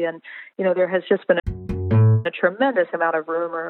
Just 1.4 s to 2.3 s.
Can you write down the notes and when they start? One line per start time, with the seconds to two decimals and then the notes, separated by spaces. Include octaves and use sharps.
1.47 F#2
1.69 F#2
1.91 A2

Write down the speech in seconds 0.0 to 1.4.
And you know, there has just been